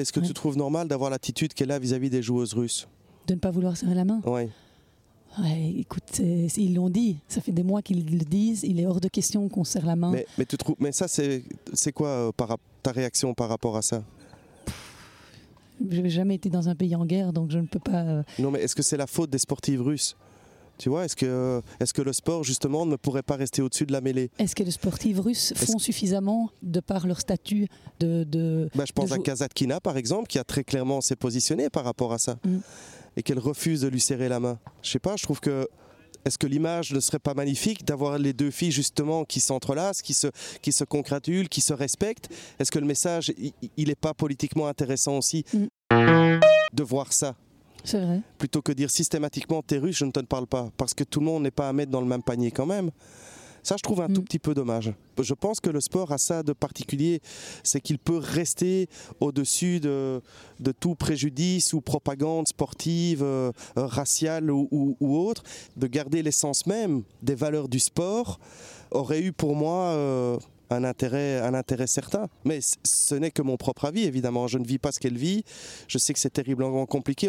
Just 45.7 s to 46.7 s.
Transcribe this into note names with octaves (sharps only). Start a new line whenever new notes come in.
A#2
E3
D#5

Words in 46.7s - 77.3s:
de voir ça? C'est vrai. plutôt que dire systématiquement t'es russe, je ne te parle pas, parce que tout le monde n'est pas à mettre dans le même panier quand même. Ça, je trouve un Mm. tout petit peu dommage. Je pense que le sport a ça de particulier, c'est qu'il peut rester au-dessus de, de tout préjudice ou propagande sportive, euh, euh, raciale ou, ou- ou autre, de garder l'essence même des valeurs du sport aurait eu pour moi euh, un intérêt, un intérêt certain. Mais ce n'est que mon propre avis, évidemment. Je ne vis pas ce qu'elle vit. Je sais que c'est terriblement compliqué.